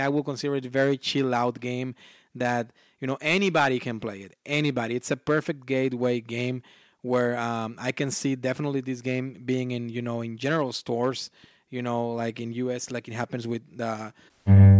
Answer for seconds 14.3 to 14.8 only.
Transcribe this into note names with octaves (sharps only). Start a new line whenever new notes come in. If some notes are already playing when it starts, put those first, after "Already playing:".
G2